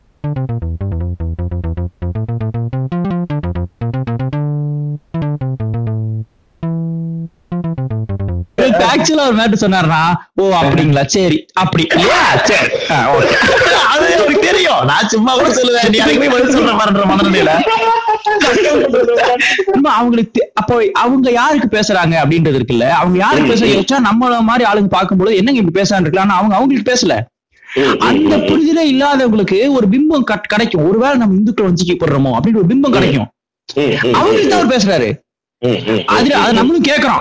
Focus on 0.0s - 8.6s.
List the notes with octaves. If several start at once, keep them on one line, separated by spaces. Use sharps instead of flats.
D3
C3
A#2
E2
G2
E2
F2
E2
F2
F2
E2
F2
F2
A2
A#2
A2
A#2
C3
F3
G3
F3
D3
F2
F2
A#2
C3
A#2
C3
D3
E3
D3
C3
A2
A#2
A2
E3
F3
E3
C3
A2
G2
G2
F2